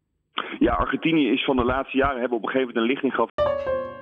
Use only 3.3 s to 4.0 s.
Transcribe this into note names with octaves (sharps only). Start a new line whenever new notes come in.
D5
C#5
C5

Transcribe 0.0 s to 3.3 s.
Ja, Argentinië is van de laatste jaren hebben op een gegeven moment een lichting gehad